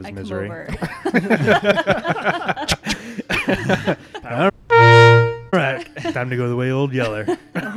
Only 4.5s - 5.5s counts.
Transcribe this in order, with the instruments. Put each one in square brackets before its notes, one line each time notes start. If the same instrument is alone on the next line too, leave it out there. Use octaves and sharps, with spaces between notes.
[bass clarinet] A#2 [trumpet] A#4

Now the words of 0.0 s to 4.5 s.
his I misery. All